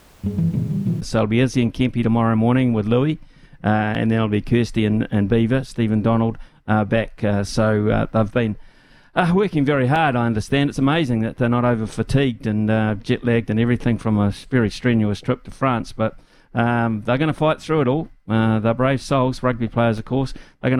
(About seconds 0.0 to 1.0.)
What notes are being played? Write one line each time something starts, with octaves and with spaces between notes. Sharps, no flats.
G2 G#3
E3
A#2 C#3 E3 G#3
D3 G3
A#2 D#3 F3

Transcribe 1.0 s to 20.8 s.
so it'll be Izzy and Kempy tomorrow morning with Louis. Uh, and then it'll be Kirsty and, and Beaver, Stephen Donald, uh, back. Uh, so they've been uh, working very hard, I understand. It's amazing that they're not over fatigued and uh, jet lagged and everything from a very strenuous trip to France, but um, they're going to fight through it all. Uh, they're brave souls, rugby players, of course. They're going